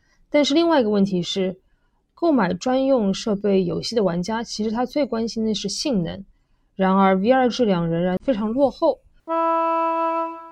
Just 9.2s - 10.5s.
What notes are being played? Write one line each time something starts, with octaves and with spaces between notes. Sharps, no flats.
E4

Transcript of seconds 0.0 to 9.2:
但是另外一个问题是，购买专用设备游戏的玩家，其实他最关心的是性能，然而 VR 质量仍然非常落后，